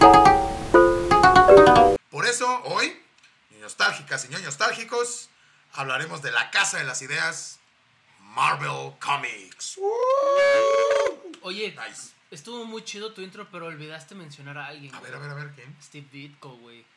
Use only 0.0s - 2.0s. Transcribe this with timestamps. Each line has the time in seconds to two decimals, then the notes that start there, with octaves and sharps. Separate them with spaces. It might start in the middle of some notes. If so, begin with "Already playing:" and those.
0.01 E4 G#4 A4 C#5 F#5 A#5
0.13 G#4
0.25 G4
0.74 F4 A4 C5
1.11 G#4
1.23 F#4
1.36 F#4
1.48 G4 B4 D5
1.57 D#4
1.66 B3
1.76 A#3